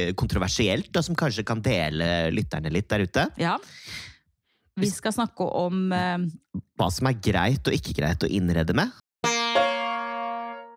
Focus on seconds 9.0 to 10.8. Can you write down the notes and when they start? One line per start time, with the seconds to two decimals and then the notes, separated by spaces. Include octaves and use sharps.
9.24 A#3
9.55 C#5 F5 C#6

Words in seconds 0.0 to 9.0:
kontroversielt, og som kanskje kan dele lytterne litt der ute. Ja. Vi skal snakke om eh, Hva som er greit og ikke greit å innrede med.